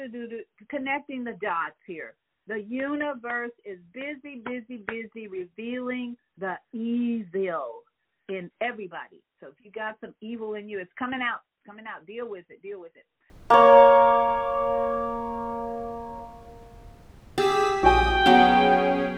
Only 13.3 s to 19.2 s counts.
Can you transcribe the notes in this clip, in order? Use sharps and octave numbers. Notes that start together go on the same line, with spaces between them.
A#3 C#5
G4 G#4 E6 B6
A#1 F#4 G5 G#5 D#6
F#3 B3 C#4 G#4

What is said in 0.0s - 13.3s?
Connecting the dots here. The universe is busy, busy, busy revealing the evil in everybody. So if you got some evil in you, it's coming out, coming out. Deal with it, deal with it.